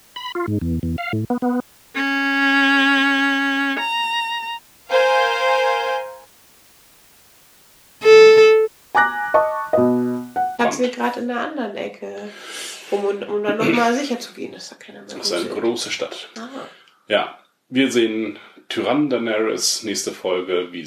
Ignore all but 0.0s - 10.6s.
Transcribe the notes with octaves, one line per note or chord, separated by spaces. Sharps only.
B5
F4
G#2
E2
E2
F5
A2
B3
B3
C#4
A#5
A#4 C5 F5 G#5 G6
A4
G#5 A#5 D6 F#6 A#6
D#5 A5 C#6
B2 D#5
F#5